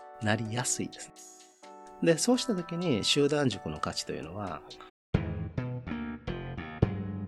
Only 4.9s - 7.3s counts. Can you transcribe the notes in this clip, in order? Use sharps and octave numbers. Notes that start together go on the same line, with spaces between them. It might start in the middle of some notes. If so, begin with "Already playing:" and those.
E2 G#2 D#3 E3
B2
D2 A#3
F1 F3
D#2
G2 F#3 G#3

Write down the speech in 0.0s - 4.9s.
なりやすいです。で、そうした時に集団塾の価値というのは、